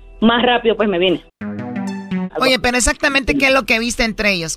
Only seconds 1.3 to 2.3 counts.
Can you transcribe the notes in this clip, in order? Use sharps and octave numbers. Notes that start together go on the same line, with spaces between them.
G#2
B2
G3
A5
F#3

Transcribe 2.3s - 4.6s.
Oye, pero exactamente qué es lo que viste entre ellos.